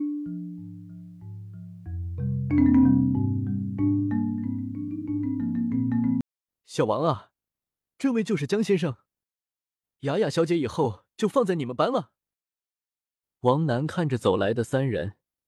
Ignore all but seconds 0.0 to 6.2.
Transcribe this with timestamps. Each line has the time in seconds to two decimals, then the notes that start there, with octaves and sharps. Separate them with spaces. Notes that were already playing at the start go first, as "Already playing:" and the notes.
Already playing: D4
0.26 F3
0.58 G#2
0.90 F3
1.22 G#2
1.54 F3
1.86 F2
2.18 C3 G3
2.50 F2 D4
2.58 C4
2.66 A#3
2.74 C4
2.82 C3 G3
3.15 G#2
3.47 G3
3.79 G#2 D4
4.11 G3 A#3
4.38 A#3
4.43 G#2 C4
4.59 C4
4.75 F3 D4
4.91 D#4
5.07 G#2 D4
5.23 C4
5.40 F3 A#3
5.55 A#3
5.72 A#2 C4
5.92 A#3
6.04 F3 C4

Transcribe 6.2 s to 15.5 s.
小王啊，这位就是江先生，雅雅小姐以后就放在你们班了。王楠看着走来的三人，